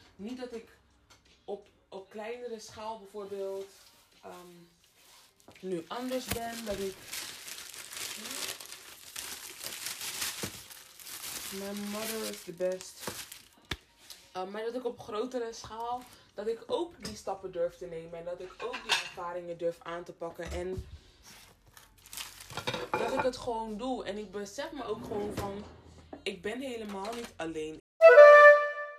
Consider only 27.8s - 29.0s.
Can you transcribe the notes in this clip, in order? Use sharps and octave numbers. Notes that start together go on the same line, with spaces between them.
E5
B4
D5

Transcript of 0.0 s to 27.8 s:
Niet dat ik op, op kleinere schaal bijvoorbeeld ehm, nu anders ben, dat ik My mother is the best. Uh, maar dat ik op grotere schaal, dat ik ook die stappen durf te nemen. En dat ik ook die ervaringen durf aan te pakken. En dat ik het gewoon doe. En ik besef me ook gewoon van, ik ben helemaal niet alleen.